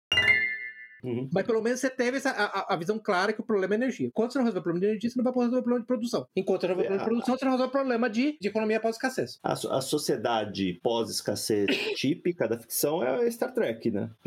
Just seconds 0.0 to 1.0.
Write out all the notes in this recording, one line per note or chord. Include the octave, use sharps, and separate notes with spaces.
F7
B6
A6
C7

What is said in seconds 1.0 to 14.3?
Uhum. Mas pelo menos você teve essa, a, a, visão clara que o problema é energia. Quando você não resolve o problema de energia, você não vai resolver o problema de produção. Enquanto você resolve o problema de produção, você não resolve o problema de, de economia pós-escassez. A, a sociedade pós-escassez típica da ficção é Star Trek, né?